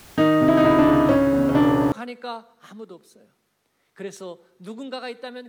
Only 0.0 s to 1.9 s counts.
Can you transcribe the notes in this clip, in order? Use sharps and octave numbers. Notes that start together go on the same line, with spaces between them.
D#3 D#4
C3
E4
D#4
C#2 E4
D4
C#2
C#3 C#4
E2
C#4
E1 D4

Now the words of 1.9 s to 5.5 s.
가니까 아무도 없어요. 그래서 누군가가 있다면